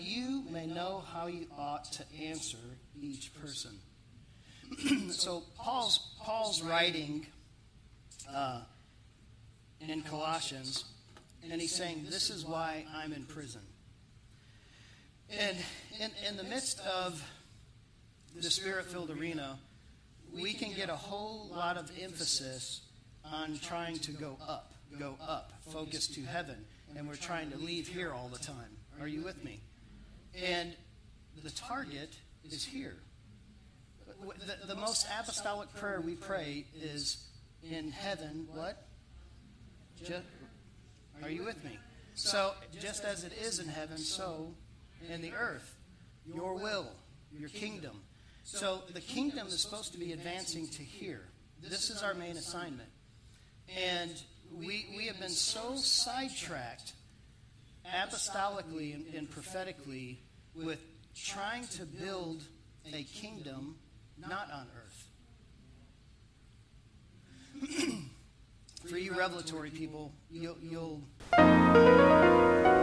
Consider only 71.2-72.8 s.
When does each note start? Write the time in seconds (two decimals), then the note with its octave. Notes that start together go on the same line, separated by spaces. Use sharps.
71.33 F5
71.38 F2 F3 A#3 D#4 D#5
71.75 A#4
71.86 B4
71.99 C#5
72.11 D#5
72.22 F4 F5
72.65 F#4 F#5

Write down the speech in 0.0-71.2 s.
you may know how you ought to answer each person. so Paul's Paul's writing uh, in Colossians, and he's saying, This is why I'm in prison. And in, in the midst of the spirit filled arena, we can get a whole lot of emphasis on trying to go up, go up, focus to heaven. And we're trying to leave here all the time. Are you with me? And the target is here. The, the most apostolic prayer we pray is in heaven, what? Just, are you with me? So, just as it is in heaven, so in the earth. Your will, your kingdom. So, the kingdom is supposed to be advancing to here. This is our main assignment. And we, we have been so sidetracked apostolically and, and prophetically with trying to build a kingdom not on earth. For you revelatory people, you'll, you'll